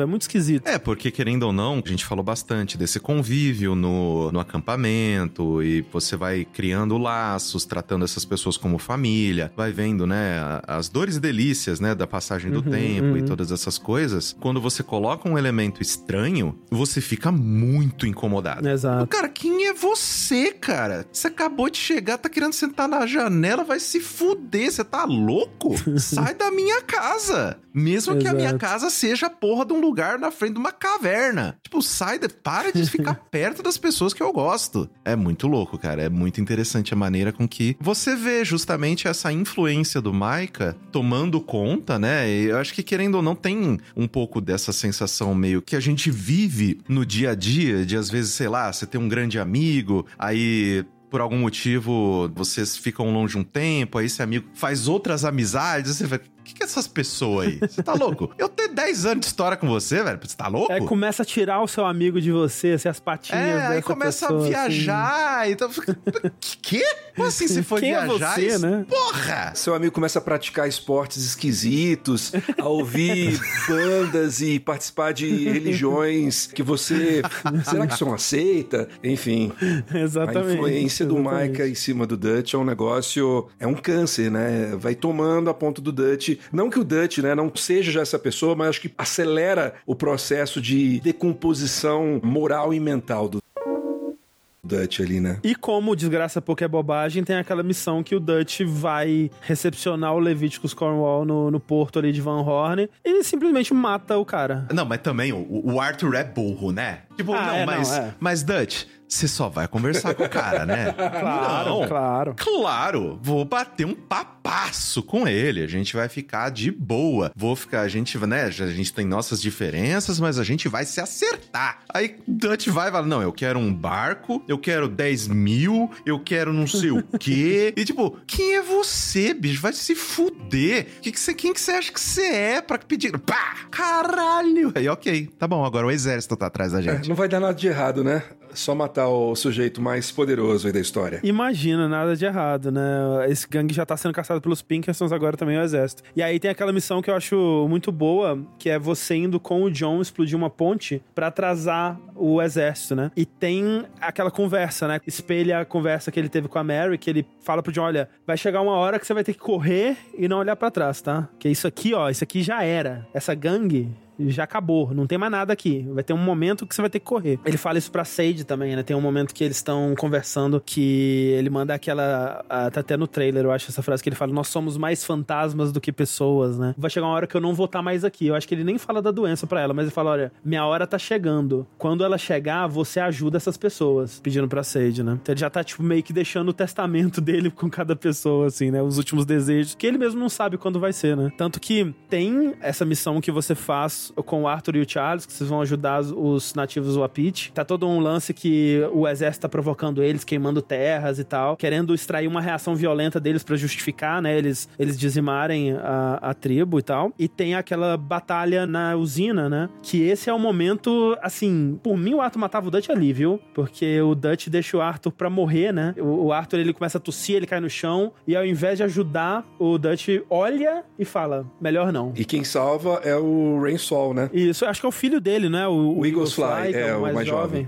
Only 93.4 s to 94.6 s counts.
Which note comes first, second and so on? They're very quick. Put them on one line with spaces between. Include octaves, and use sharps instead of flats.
C#5 A#4 C#4 E4 D4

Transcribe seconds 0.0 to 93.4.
é muito esquisito. É, porque querendo ou não, a gente falou bastante desse convívio no, no acampamento e você vai criando laços, tratando essas pessoas como família, vai vendo, né, as dores e delícias, né, da passagem do Uhum, tempo e uhum. todas essas coisas. Quando você coloca um elemento estranho, você fica muito incomodado. Exato. Cara, quem é você, cara? Você acabou de chegar, tá querendo sentar na janela, vai se fuder, você tá louco? Sai da minha casa. Mesmo que a minha Exato. casa seja a porra de um lugar na frente de uma caverna. Tipo, sai, da- para de ficar perto das pessoas que eu gosto. É muito louco, cara. É muito interessante a maneira com que você vê justamente essa influência do Maika tomando conta, né? E eu acho que, querendo ou não, tem um pouco dessa sensação meio que a gente vive no dia a dia, de às vezes, sei lá, você tem um grande amigo, aí por algum motivo vocês ficam longe um tempo, aí esse amigo faz outras amizades, você vai. O que, que é essas pessoas aí? Você tá louco? Eu tenho 10 anos de história com você, velho. Você tá louco? É, começa a tirar o seu amigo de você, assim, as patinhas É, aí começa pessoa, a assim. viajar. Então, fica, quê? Como assim você foi Quem é viajar? você, Isso- né? Porra! Seu amigo começa a praticar esportes esquisitos, a ouvir bandas e participar de religiões que você. Será que isso não aceita? Enfim. Exatamente. A influência do exatamente. Micah em cima do Dutch é um negócio. É um câncer, né? Vai tomando a ponta do Dutch. Não que o Dutch, né, não seja já essa pessoa, mas acho que acelera o processo de decomposição moral e mental do